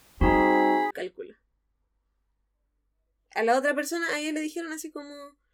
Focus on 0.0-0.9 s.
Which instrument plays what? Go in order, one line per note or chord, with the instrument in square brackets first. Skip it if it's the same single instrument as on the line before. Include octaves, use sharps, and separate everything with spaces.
[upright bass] G3 [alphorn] C4 [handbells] D#4 F#4 [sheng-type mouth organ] G#4 B5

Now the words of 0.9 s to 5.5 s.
cálculo. A la otra persona, a ella le dijeron así como